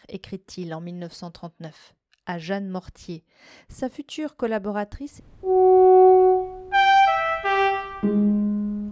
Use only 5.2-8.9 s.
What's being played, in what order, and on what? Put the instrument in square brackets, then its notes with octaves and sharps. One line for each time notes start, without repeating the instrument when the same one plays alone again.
[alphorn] F#4
[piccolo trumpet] G5
E5
G4
[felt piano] G#3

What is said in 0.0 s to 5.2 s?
écrit-il en 1939 à Jeanne Mortier, sa future collaboratrice